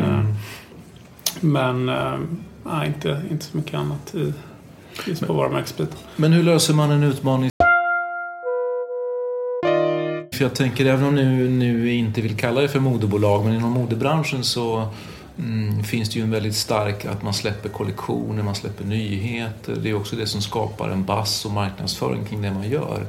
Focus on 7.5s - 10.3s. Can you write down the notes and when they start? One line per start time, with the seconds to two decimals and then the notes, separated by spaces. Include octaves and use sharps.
7.60 F5
8.45 B4
8.88 B4
9.63 D#3 F4 D5 D#5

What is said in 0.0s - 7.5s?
Eh, men äh, inte, inte så mycket annat i, på varumärkesbiten. Men hur löser man en utmaning?